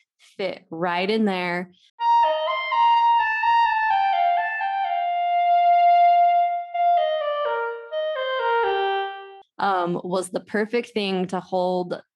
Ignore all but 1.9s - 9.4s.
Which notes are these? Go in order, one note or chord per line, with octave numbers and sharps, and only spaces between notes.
A#5
D#5
C6
A#5
A#5
A5
A#5
A5
G5
F5
A5
G5
F5
F5
D#5
D5
A#4
D#5
C5
A#4
G4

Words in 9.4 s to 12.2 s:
um, was the perfect thing to hold